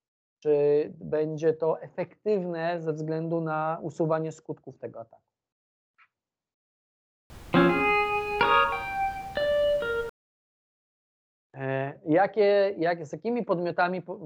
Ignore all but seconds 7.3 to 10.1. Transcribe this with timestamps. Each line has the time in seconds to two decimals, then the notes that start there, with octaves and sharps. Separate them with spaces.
7.54 F3 C4 C#4
7.69 G#4
8.41 A#4 C#5 D#6
8.72 G5
9.37 D5
9.82 A#4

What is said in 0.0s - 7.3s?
Czy będzie to efektywne ze względu na usuwanie skutków tego ataku?